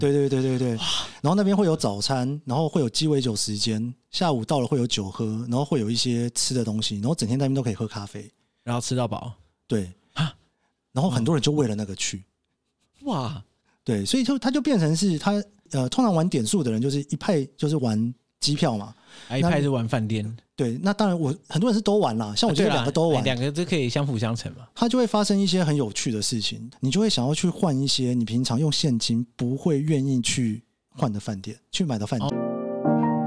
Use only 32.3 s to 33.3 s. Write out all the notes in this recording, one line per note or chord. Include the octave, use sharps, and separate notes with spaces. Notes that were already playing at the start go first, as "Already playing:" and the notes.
Already playing: C3 F3 A#3 D5
D#3 A#3 D5
A#5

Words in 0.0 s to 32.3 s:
对对对对对。然后那边会有早餐，然后会有鸡尾酒时间，下午到了会有酒喝，然后会有一些吃的东西，然后整天那边都可以喝咖啡，然后吃到饱。对啊，然后很多人就为了那个去。哇，对，所以就他就变成是他呃，通常玩点数的人就是一派就是玩机票嘛，一派是玩饭店。对，那当然，我很多人是都玩啦，像我觉得两个都玩，两个都可以相辅相成嘛。它就会发生一些很有趣的事情，你就会想要去换一些你平常用现金不会愿意去换的饭店，去买的饭店。